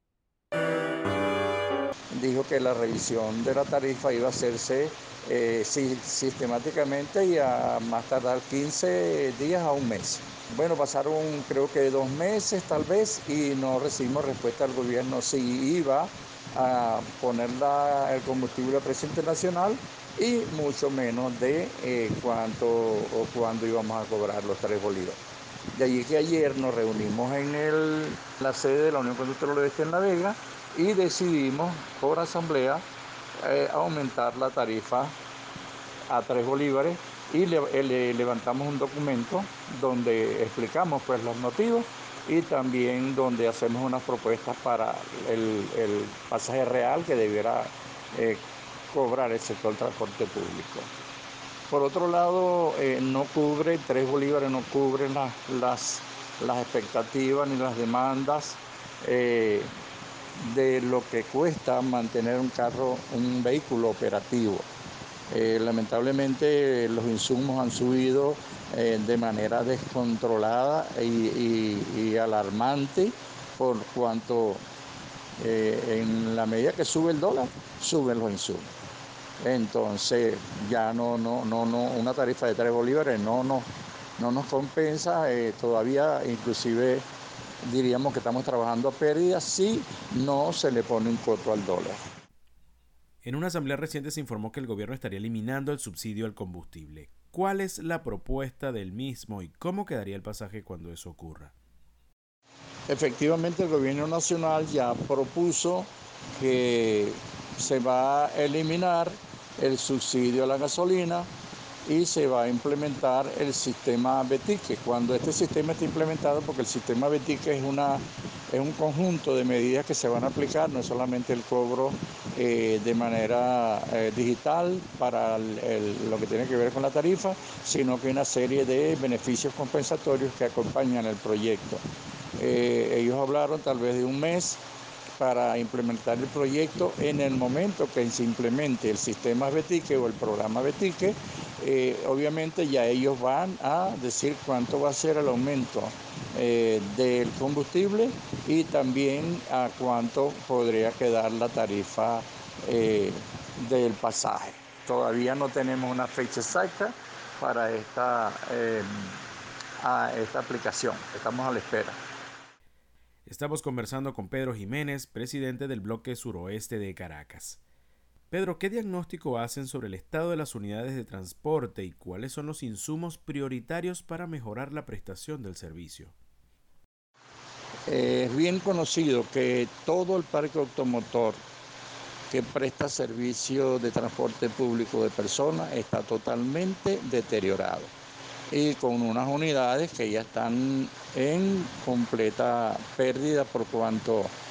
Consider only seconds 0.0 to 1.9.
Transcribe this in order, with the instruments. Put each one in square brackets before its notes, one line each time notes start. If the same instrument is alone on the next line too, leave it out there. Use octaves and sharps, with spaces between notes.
[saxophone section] C3 D#3 E3 [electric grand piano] D5
[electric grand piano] G2 [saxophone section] G#4 D5
[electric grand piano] C#4 G4 C#5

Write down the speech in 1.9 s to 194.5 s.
dijo que la revisión de la tarifa iba a hacerse sistemáticamente y a más tardar 15 días a un mes. Bueno, pasaron creo que dos meses tal vez y no recibimos respuesta del gobierno si iba a poner el combustible a precio internacional y mucho menos de eh, cuánto o cuándo íbamos a cobrar los tres bolívares. De allí que ayer nos reunimos en el, la sede de la Unión Conductora Oeste en La Vega y decidimos por asamblea eh, aumentar la tarifa a tres bolívares y le, levantamos un documento donde explicamos pues los motivos y también donde hacemos unas propuestas para el, pasaje real que debiera eh, cobrar el sector transporte público. Por otro lado, eh, no cubre, tres bolívares no cubren las, las, expectativas ni las demandas eh, de lo que cuesta mantener un carro, un vehículo operativo. Eh, lamentablemente los insumos han subido eh, de manera descontrolada y, alarmante por cuanto eh, en la medida que sube el dólar, suben los insumos. Entonces ya no, no, no, no, una tarifa de 3 bolívares no, no, no nos compensa, todavía inclusive diríamos que estamos trabajando a pérdida si no se le pone un coto al dólar. En una asamblea reciente se informó que el gobierno estaría eliminando el subsidio al combustible. ¿Cuál es la propuesta del mismo y cómo quedaría el pasaje cuando eso ocurra? Efectivamente, el gobierno nacional ya propuso que se va a eliminar el subsidio a la gasolina y se va a implementar el sistema Betique. Cuando este sistema esté implementado, porque el sistema Betique es, una, es un conjunto de medidas que se van a aplicar, no es solamente el cobro eh, de manera eh, digital para lo que tiene que ver con la tarifa, sino que una serie de beneficios compensatorios que acompañan el proyecto. Eh, ellos hablaron tal vez de un mes para implementar el proyecto. En el momento que se implemente el sistema Betique o el programa Betique, eh, obviamente ya ellos van a decir cuánto va a ser el aumento eh, del combustible y también a cuánto podría quedar la tarifa eh, del pasaje. Todavía no tenemos una fecha exacta para esta, esta aplicación, estamos a la espera. Estamos conversando con Pedro Jiménez, presidente del bloque suroeste de Caracas. Pedro, ¿qué diagnóstico hacen sobre el estado de las unidades de transporte y cuáles son los insumos prioritarios para mejorar la prestación del servicio? Es bien conocido que todo el parque automotor que presta servicio de transporte público de personas está totalmente deteriorado y con unas unidades que ya están en completa pérdida por cuanto